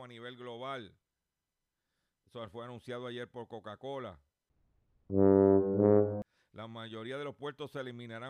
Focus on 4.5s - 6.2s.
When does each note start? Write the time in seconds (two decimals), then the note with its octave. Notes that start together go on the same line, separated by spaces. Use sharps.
5.12 G2
5.76 G#2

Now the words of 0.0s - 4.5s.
a nivel global. Eso fue anunciado ayer por Coca-Cola.